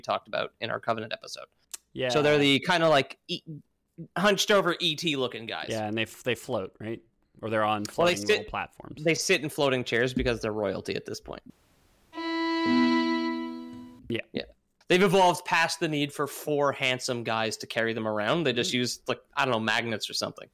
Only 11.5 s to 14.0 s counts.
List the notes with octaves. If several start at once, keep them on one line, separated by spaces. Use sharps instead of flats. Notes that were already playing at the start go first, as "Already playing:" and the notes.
E4
B3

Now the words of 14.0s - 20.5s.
yeah. Yeah. They've evolved past the need for four handsome guys to carry them around. They just use like I don't know magnets or something.